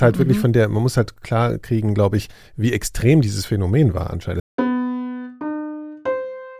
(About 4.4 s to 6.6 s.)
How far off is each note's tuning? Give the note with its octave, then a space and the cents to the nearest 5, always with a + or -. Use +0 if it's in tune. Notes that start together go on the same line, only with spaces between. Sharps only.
B3 +15
D#4 -45
C5 -15